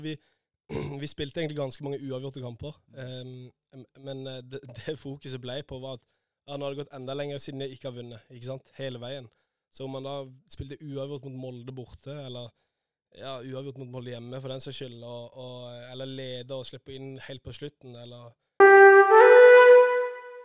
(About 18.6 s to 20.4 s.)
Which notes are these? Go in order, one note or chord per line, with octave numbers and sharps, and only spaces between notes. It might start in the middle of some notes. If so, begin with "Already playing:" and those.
Already playing: G4
A4
B4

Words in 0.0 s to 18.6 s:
vi, vi spilte egentlig ganske mange uavgjorte kamper. Um, men eh, det, det fokuset ble på, var at ja, nå har det gått enda lenger siden jeg ikke har vunnet. ikke sant? Hele veien. Så om man da spilte uavgjort mot Molde borte, eller ja, uavgjort mot Molde hjemme for den saks skyld, og, og, eller leder og slipper inn helt på slutten, eller